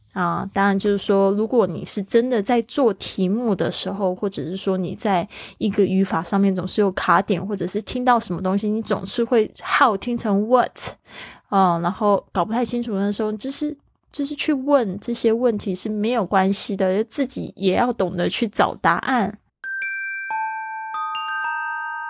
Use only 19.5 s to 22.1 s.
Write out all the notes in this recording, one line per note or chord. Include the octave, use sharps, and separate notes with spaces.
G6
D7
A5
D#6
F7
G6
A#5